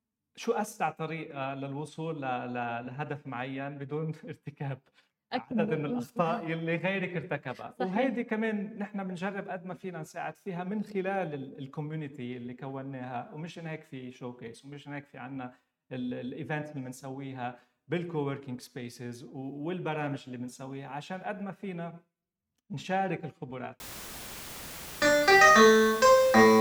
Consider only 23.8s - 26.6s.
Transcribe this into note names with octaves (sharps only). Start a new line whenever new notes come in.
D4
G4
D#5
A3
C5
A2